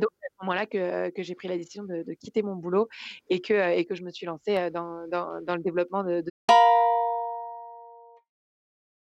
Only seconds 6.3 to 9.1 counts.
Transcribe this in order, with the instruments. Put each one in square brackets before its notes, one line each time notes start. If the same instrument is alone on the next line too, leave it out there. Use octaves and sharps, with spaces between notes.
[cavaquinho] A#4 F5 B5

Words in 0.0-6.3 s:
donc, c'est à ce moment-là que, que j'ai pris la décision de, quitter mon boulot et que, et que je me suis lancée dans, dans, dans le développement de, de,